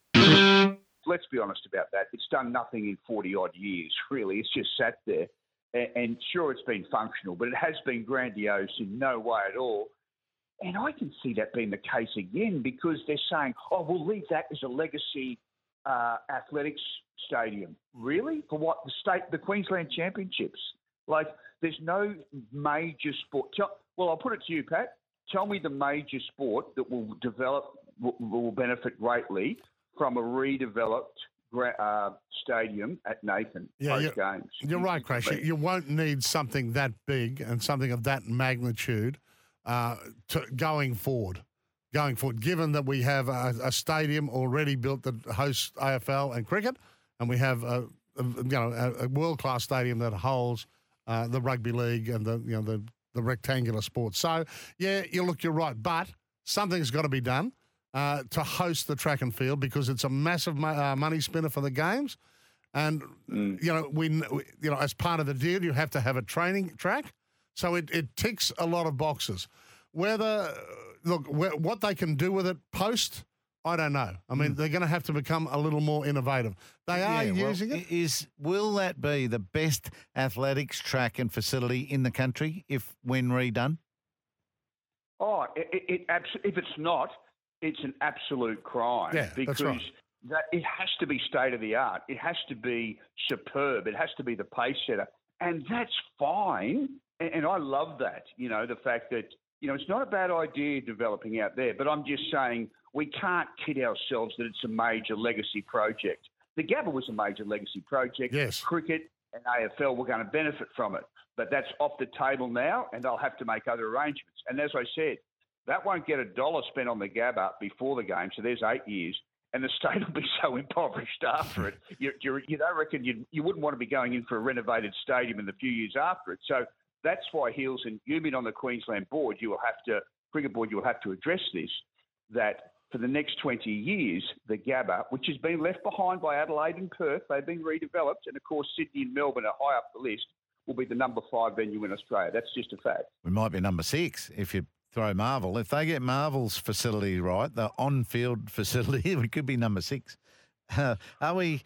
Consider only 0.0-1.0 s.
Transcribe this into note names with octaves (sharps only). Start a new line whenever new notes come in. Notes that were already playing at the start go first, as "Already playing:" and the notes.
A#2
G3
D#3
G3